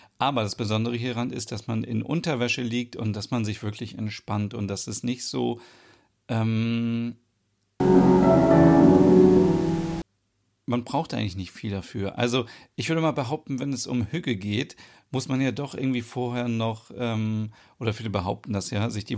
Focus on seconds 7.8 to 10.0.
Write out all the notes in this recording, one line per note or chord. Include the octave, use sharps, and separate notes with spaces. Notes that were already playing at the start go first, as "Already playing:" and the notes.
Already playing: C#2 C#3 F#3 F#5
C#2 C#3 F#3
E2 C#3 E3 E5
E5
E2 C#3 E3 D5
G2 D3 F#3
G2 D3 F#3
E3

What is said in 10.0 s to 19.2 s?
man braucht eigentlich nicht viel dafür. Also ich würde mal behaupten, wenn es um Hüge geht, muss man ja doch irgendwie vorher noch, ähm, oder viele behaupten das ja, sich die